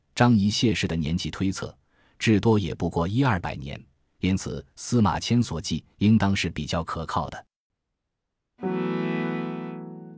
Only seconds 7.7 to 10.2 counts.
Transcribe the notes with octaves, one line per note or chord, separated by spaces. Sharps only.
E3 F#3 A3 B3